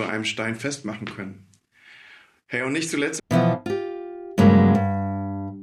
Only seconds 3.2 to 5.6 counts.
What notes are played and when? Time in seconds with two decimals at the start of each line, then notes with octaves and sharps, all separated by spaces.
3.31 B2 E3 F3 B3
3.66 F4 G4
4.38 G2 C#3 F#3 G#3 A#3
4.75 G2